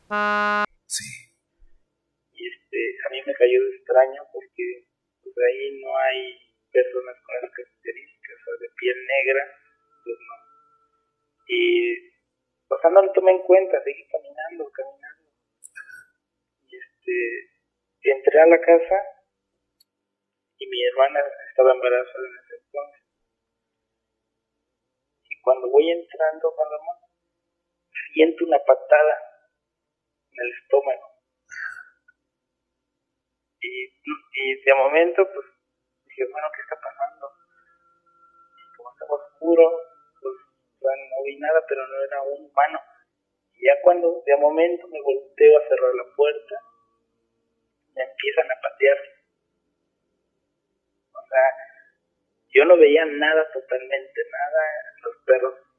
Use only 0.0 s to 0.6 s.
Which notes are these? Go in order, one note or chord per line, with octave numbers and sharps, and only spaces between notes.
G#3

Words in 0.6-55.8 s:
Sí. Y este, a mí me cayó de extraño porque pues ahí no hay personas con esas características, o sea, de piel negra, pues no. Y, o sea, no lo tomé en cuenta, seguí caminando, caminando. Y este, entré a la casa y mi hermana estaba embarazada en ese entonces. Y cuando voy entrando, Ramón, siento una patada en el estómago. Y, y de momento, pues, dije, bueno, ¿qué está pasando? Y como estaba oscuro, no vi nada, pero no era un humano. Y ya cuando de momento me volteo a cerrar la puerta, me empiezan a patear. O sea, yo no veía nada, totalmente nada. Los perros